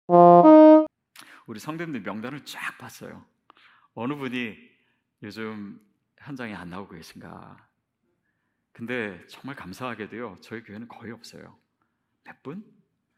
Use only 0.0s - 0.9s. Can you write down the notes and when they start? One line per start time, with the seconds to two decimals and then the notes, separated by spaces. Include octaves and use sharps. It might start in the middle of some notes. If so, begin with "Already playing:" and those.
0.10 F3
0.44 D#4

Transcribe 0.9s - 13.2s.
우리 성도님들 명단을 쫙 봤어요. 어느 분이 요즘 현장에 안 나오고 계신가? 근데 정말 감사하게도요, 저희 교회는 거의 없어요. 몇 분?